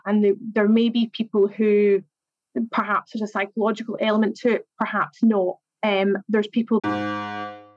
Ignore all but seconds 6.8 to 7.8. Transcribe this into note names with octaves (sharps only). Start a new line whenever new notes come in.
G#2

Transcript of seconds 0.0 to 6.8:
and the, there may be people who perhaps there's a psychological element to it, perhaps not. Um, there's people